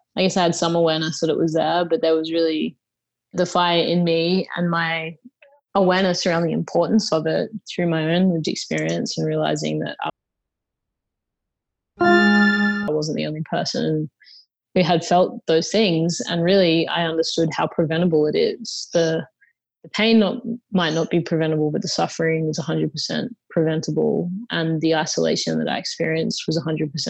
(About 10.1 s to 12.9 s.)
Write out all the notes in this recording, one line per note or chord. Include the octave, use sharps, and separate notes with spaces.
G#3 F4 F6 A6